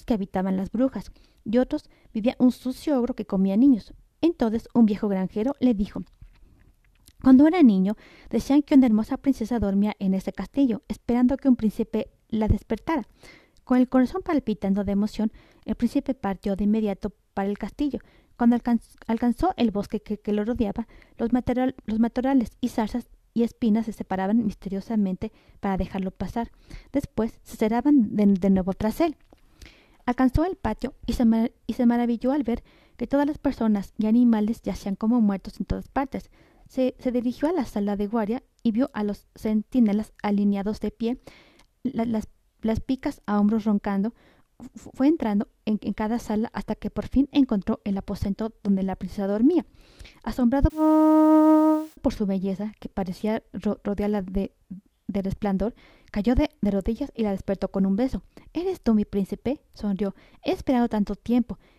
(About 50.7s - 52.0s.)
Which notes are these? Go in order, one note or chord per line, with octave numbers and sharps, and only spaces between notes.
D#4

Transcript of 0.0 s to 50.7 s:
que habitaban las brujas, y otros vivía un sucio ogro que comía niños. Entonces un viejo granjero le dijo Cuando era niño, decían que una hermosa princesa dormía en ese castillo, esperando que un príncipe la despertara. Con el corazón palpitando de emoción, el príncipe partió de inmediato para el castillo. Cuando alcanzó el bosque que, lo rodeaba, los, matorrales y zarzas y espinas se separaban misteriosamente para dejarlo pasar. Después se cerraban de, nuevo tras él. Alcanzó el patio y se, maravilló al ver que todas las personas y animales yacían como muertos en todas partes. Se, dirigió a la sala de guardia y vio a los centinelas alineados de pie, las, las picas a hombros roncando, fue entrando en, cada sala hasta que por fin encontró el aposento donde la princesa dormía. Asombrado